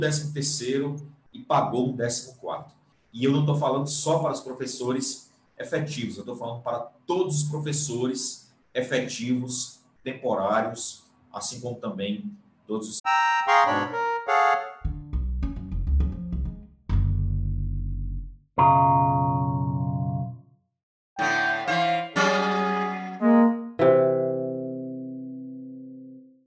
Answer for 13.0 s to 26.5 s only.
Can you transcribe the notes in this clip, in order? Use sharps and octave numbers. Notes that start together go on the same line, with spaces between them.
G5 A#5 E6
G#4 F5 G5 A#5 C6 C#6
G#2 B2 D4 C#5 B5
A#4
G#4 A4 C#5 F5 F#5
D3
B1
C#4
F#2
E1
C#2
F#2
F3
C2
G#3
F#1 D3
B1 F#2 C#3 F4 A#5
A2 D3 B3 G5
E3 C5 F5
F#3 B3 C#4 G#4
G#3 A#3
C3 E3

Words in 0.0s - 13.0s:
13 e pagou o 14 E eu não estou falando só para os professores efetivos, eu estou falando para todos os professores efetivos, temporários, assim como também todos os